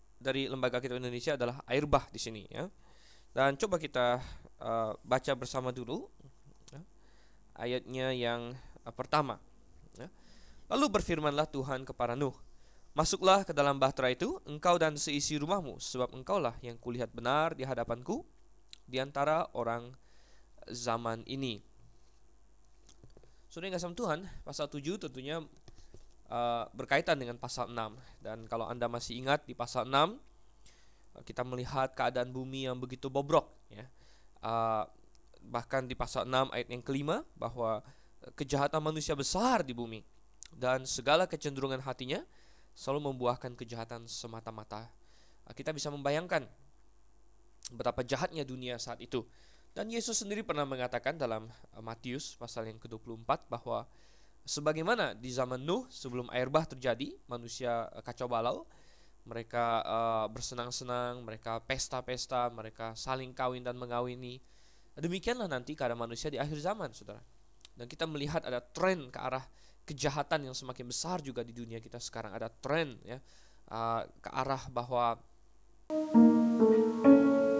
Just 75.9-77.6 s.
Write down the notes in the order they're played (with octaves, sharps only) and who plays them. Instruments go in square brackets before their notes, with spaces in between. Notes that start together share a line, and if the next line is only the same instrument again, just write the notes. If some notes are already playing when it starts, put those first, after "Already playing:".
Already playing: [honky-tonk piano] D#4
A#3
A3
C#4